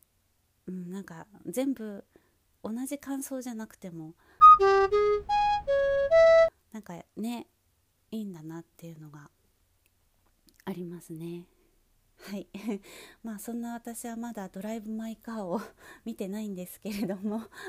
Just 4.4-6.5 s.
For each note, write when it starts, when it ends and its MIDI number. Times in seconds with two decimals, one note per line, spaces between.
4.41 4.53 87
4.59 4.85 67
4.91 5.14 68
5.29 5.55 80
5.67 6.06 73
6.10 6.43 76